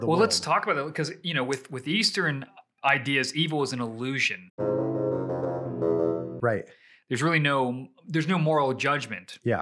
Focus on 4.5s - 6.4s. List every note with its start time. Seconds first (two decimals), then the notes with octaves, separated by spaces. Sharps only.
4.58 G#2 C3 E3 A3 C#4 F4
4.77 A2
4.94 G#2
5.11 F#2
5.29 F2
5.42 F#2
5.46 F2
5.63 B2 F#3 B3 E4 G#4
5.81 E2
5.99 E2